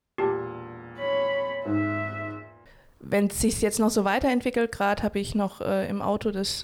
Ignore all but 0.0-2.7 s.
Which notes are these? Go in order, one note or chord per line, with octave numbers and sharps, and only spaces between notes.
E1 A#2 G4 A5
C#5 B5
G#2 E5